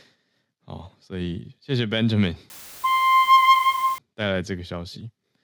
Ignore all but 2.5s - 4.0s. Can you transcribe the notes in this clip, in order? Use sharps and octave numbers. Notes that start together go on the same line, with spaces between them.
C6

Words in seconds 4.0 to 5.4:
带来这个消息。